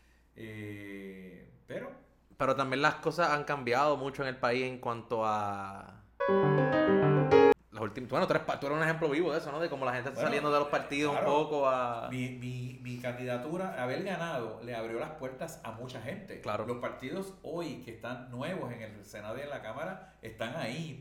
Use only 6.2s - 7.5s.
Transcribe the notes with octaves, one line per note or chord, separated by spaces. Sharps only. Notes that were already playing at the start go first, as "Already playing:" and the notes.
Already playing: B4 C#5
G3
D3
C4
D#4
G3
D3
C4
C#4 G#4 A#4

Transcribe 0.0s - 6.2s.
Eh, pero... Pero también las cosas han cambiado mucho en el país en cuanto a